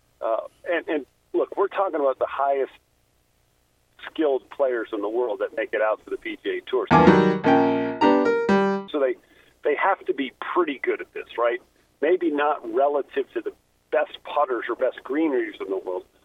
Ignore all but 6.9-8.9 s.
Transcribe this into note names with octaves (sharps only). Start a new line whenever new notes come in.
E2 G2 F3 A#3 G#5 D6
D#3 F#3 G3
A#1 A#3 C#4 G5
B3 D4 G4 A#5
A#4
G3